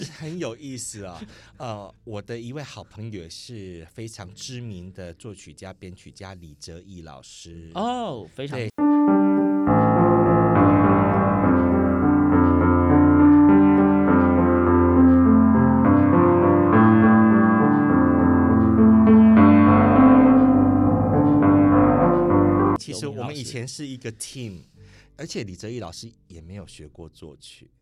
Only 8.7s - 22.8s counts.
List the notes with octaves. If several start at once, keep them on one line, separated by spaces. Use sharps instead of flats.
D4
G3
G3
A1
F3
A1
G2
G3
G3
F2
G3
D3
F2
F2
D3
D4
G3
G3
F2
F3
F2
C4
A3
C3
G2
F3
G2
A2
A2
G3
D3
F2
F2
A2
A3
A3
G2
G1
C4
C4
G2
A1
D3
G2
G1
F3
G2
G4